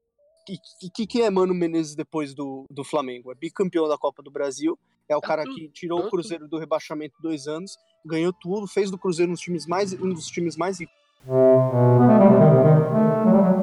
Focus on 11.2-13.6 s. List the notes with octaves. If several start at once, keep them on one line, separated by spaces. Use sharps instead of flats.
C3
B2
B3
A3
G3
C3
D#3
C3
D#3
A3
F#3
G3
F#3